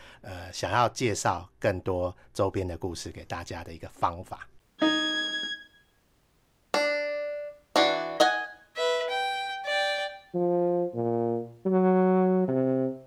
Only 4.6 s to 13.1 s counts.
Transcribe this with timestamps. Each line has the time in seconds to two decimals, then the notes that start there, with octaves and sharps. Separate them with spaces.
4.82 D#4 G#6
6.74 D4
7.76 E3 D4 F#4
8.20 D#5 F#5 G#5
8.77 B4 E5
9.09 G5
9.65 D5 G5
10.34 F3
10.94 A#2
11.66 F#3
12.48 C3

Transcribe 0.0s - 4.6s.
呃，想要介绍更多周边的故事给大家的一个方法。